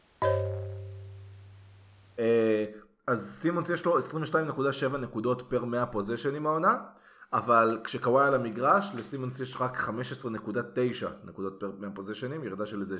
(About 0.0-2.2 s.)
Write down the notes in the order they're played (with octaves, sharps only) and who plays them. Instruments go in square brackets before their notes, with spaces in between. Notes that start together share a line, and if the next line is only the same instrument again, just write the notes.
[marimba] G2 [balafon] C5 C#5 D#5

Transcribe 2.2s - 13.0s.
אה, אז סימונס יש לו 22.7 נקודות פר 100 פוזיישנים העונה, אבל כשקוואי על המגרש, לסימונס יש רק 15.9 נקודות פר 100 פוזיישנים, ירידה של איזה